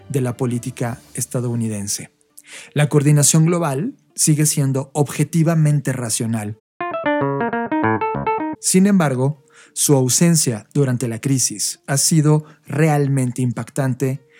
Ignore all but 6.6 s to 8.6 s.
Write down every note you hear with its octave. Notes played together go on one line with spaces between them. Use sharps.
F4
E5
D4
C#3
A#3
A#3
D#4
A2
A4
C#2
A4
D#4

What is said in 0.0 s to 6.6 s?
de la política estadounidense. La coordinación global sigue siendo objetivamente racional.